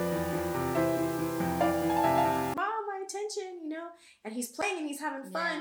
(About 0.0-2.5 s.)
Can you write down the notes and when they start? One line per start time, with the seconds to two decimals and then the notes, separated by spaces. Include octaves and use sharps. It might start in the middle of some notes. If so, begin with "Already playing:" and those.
Already playing: F2 F3 B4 D5
0.12 E2
0.33 F3
0.54 C3
0.75 E3 C5 E5
0.97 E3
1.19 E3
1.40 F2
1.61 E3 D5 F5
1.82 E3
1.90 G#5
1.97 A5
2.04 C3 E5 G#5
2.18 F5 A5
2.25 C3